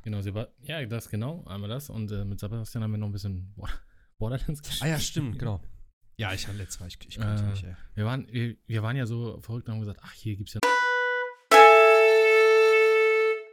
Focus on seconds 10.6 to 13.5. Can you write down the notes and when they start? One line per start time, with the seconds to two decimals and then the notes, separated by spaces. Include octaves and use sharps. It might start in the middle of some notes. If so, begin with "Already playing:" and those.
10.63 B4
11.51 A4 E5 G#5